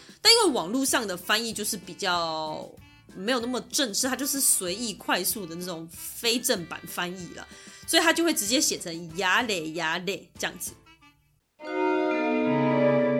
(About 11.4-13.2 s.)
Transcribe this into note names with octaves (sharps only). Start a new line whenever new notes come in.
D#4 F#4 C5 F5
B3 A4
C#3 E4
D5